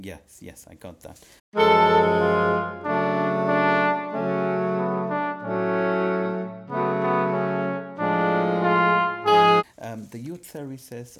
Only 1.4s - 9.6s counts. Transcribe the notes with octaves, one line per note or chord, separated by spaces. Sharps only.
F#2 F3 G#3 A4
F4
C#3 F#3 A3 D4
D4
C#3 F#3 A3 C#4
B3
D4
A2 F#3 A3 C#4
C#3 F#3 A3 B3
B3
C#4
A2 F3 G#3 D4
F4
G#2 F3 G#3 G#4